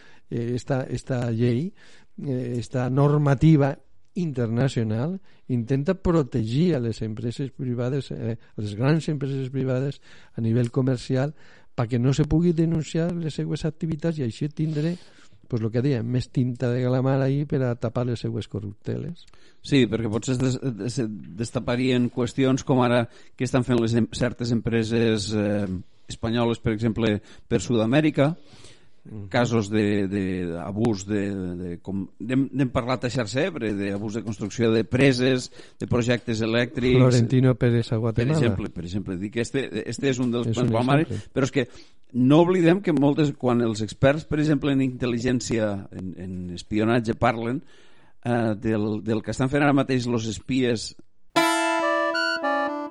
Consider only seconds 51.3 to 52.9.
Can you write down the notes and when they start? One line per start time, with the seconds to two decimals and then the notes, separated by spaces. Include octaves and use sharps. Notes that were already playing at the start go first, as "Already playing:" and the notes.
51.36 E4 F5 A5
51.82 D5
52.14 F6 F#6
52.43 C#4 D5
52.67 D4